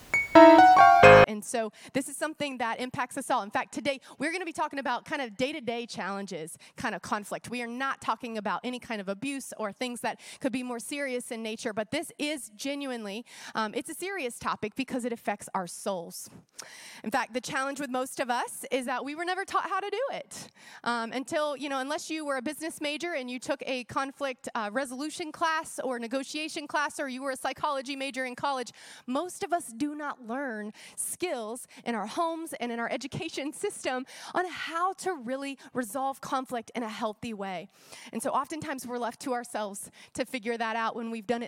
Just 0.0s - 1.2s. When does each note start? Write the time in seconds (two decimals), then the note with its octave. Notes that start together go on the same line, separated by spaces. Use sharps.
0.14 C#7
0.35 D#4 E4 E5 A#5
0.58 F#5
0.77 F5 G5 C#6
1.03 G#1 G#4 C5 F5 D#7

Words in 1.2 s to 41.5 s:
And so this is something that impacts us all. In fact, today we're going to be talking about kind of day to day challenges, kind of conflict. We are not talking about any kind of abuse or things that could be more serious in nature nature, but this is genuinely, um, it's a serious topic because it affects our souls. In fact, the challenge with most of us is that we were never taught how to do it um, until, you know, unless you were a business major and you took a conflict uh, resolution class or negotiation class or you were a psychology major in college, most of us do not learn skills in our homes and in our education system on how to really resolve conflict in a healthy way. And so oftentimes we're left to ourselves to figure that out when we've done done